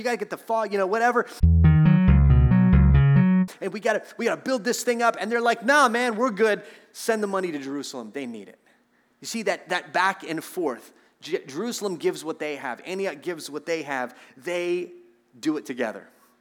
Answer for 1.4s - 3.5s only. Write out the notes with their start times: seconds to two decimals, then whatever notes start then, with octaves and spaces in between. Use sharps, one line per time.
1.43 E2
1.64 D#3
1.85 F#3
2.07 C#2
2.30 B2
2.51 F#3
2.72 C#2
2.94 C#3
3.16 F#3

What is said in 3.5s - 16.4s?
And we got to, we got to build this thing up. And they're like, nah, man, we're good send the money to Jerusalem. They need it. You see that, that back and forth. Jerusalem gives what they have, Antioch gives what they have. They do it together.